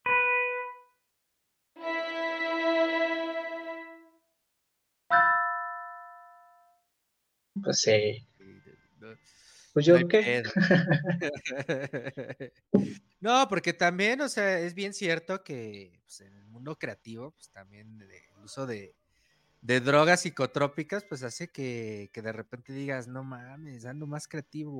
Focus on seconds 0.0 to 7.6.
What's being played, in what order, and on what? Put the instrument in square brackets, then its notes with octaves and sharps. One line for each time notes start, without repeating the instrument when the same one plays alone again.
[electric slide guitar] B4
[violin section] E4 E5 B6
[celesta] F5 B5 E6 F#6 G6 A6